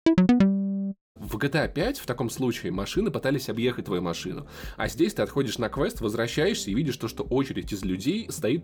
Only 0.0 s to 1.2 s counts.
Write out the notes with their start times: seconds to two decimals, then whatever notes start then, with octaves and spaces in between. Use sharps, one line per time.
0.06 E4
0.18 F#3
0.29 B3
0.40 G3